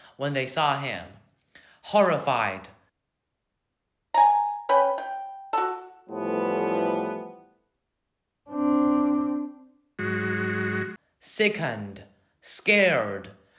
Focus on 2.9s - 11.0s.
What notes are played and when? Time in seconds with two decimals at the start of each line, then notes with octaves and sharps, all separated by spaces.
4.14 G#5 A#5
4.69 C#4 B4 G5
4.98 G5
5.53 F#4 A4
6.10 A2 E3 F3 G3 A3 B3
8.50 C4 D4
9.99 G#2 F#3 G#3 F#4